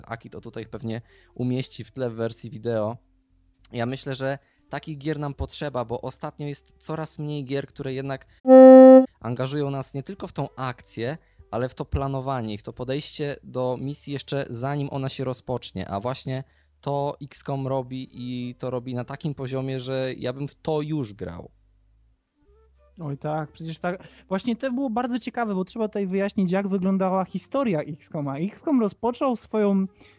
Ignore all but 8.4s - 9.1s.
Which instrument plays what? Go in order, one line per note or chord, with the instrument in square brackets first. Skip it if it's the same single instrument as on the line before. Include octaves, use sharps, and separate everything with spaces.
[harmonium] C4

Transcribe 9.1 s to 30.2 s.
angażują nas nie tylko w tą akcję, ale w to planowanie w to podejście do misji jeszcze zanim ona się rozpocznie. A właśnie to XCOM robi i to robi na takim poziomie, że ja bym w to już grał. Oj tak, przecież tak. Właśnie to było bardzo ciekawe, bo trzeba tutaj wyjaśnić, jak wyglądała historia XCOMa. XCOM rozpoczął swoją